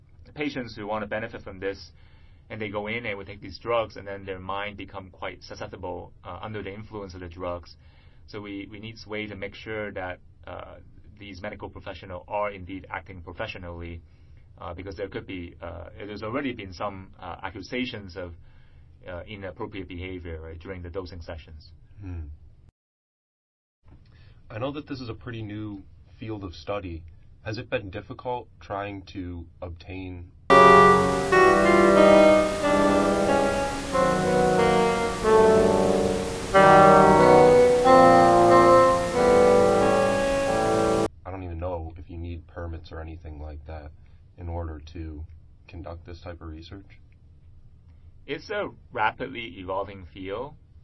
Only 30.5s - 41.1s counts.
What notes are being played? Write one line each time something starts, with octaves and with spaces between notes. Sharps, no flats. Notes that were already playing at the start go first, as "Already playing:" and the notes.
Already playing: F#2 C#3 F#3 G4
G2 E3 G3 F#4
F4
D#4
G#2 E3 G3 D4
C#4
F#2 D#3 F#3 C4
B3
A#3
F#2 D3 G3 A3
F#2 D#3 F#3 G3
B3
A#2 F3 C4
C4
A2 E3 G3 B3
C#4
A2 E3 G3